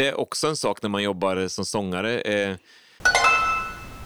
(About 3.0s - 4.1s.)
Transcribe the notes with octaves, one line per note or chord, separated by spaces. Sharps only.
F#6
C6
E6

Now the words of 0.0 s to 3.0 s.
Det är också en sak när man jobbar som sångare, eh,